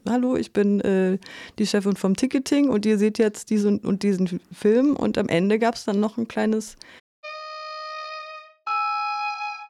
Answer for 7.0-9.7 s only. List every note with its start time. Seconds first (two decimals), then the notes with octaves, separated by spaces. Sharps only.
7.24 D#5
8.67 G#5 E6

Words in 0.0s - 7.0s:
Hallo, ich bin äh, die Chefin vom Ticketing und ihr seht jetzt diesen und diesen Film. Und am Ende gab es dann noch ein kleines